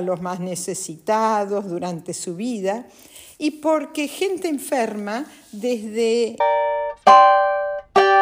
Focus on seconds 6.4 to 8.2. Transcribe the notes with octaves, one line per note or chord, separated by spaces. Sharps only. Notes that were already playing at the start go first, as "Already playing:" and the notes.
Already playing: A#4 D5 G5
D5 G5 C6
G4 D5 G5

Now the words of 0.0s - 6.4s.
a los más necesitados durante su vida y porque gente enferma desde,